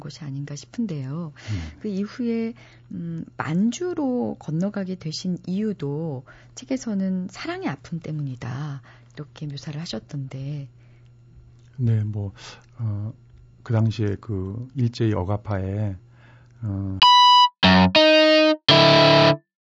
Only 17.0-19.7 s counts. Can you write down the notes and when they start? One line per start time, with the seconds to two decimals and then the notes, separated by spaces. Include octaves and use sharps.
17.03 B5
17.64 F#2
17.96 D#4
18.69 D3 E4